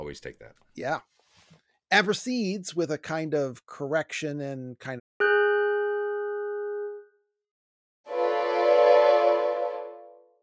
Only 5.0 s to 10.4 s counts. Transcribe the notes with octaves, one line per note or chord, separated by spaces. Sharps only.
G#4 F#6 G6
F4 A4 B4 C#5 D5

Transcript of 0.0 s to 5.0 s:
always take that. Yeah. And proceeds with a kind of correction and kind